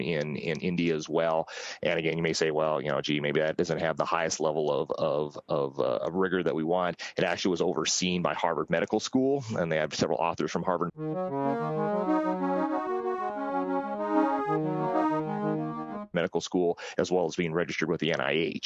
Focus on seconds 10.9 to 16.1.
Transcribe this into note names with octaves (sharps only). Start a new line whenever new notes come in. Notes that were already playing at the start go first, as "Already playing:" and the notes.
D#3
F#3
C#3
A#3
D#3
G#3
F#3
D#4
F#3
C#4
D#4
F#4
A#3
F#4
G#3
C#4
F#3
C#4
G#3
D#4
C#4
G#4
D#3
F#3
A#3
D#4
D#3
G#3
D#3
A#3
D#3
G#3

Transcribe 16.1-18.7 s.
Medical School, as well as being registered with the NIH.